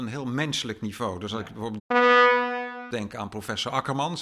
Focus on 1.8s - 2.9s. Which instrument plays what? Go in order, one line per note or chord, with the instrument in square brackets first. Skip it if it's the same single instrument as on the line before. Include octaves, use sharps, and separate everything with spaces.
[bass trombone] B3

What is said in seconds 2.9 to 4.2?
denk aan professor Akkermans,